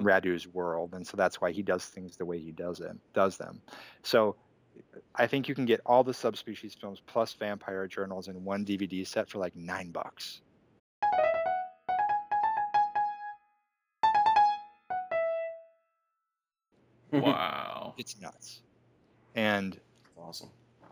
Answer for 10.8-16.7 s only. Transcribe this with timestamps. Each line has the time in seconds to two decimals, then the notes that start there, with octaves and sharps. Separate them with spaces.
11.02 G#5
11.12 F#5
11.18 D#5
11.24 E5
11.34 E5
11.46 F#5
11.89 F#5
11.99 G#5
12.09 G#5
12.31 G#5
12.43 A5
12.57 G#5
12.74 G#5
12.95 G#5
14.03 A5
14.15 G#5
14.26 A5
14.36 G#5
14.90 F#5
15.11 E5